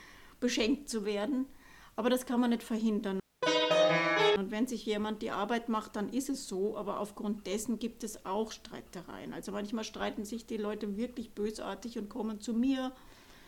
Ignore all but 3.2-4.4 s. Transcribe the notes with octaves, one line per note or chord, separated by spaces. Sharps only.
D#4 B4
F2 D#5
E3
G#4 A4